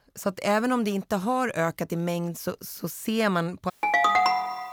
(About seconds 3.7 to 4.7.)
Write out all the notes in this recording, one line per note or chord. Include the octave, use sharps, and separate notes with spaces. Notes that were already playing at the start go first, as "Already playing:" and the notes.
G#5
F5
D#6
F#5
B5